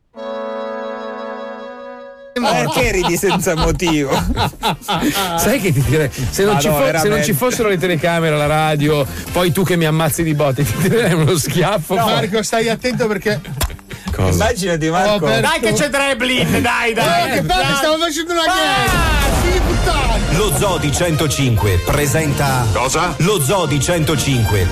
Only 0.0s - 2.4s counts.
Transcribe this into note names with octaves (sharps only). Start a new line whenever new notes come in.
A3 B3 C#5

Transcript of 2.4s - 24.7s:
è morto. Perché ridi senza motivo? Sai che ti direi? Se non, ci fo- se non ci fossero le telecamere, la radio, poi tu che mi ammazzi di botte, ti tirerei uno schiaffo. Marco, stai attento perché. Cosa? Immaginati Marco. Oh, per- Dai che c'è Dreblin, dai, Eh, dai. che bello, stavo facendo una gara! Sì, puttana! Lo Zodi 105 presenta. Cosa? Lo Zodi 105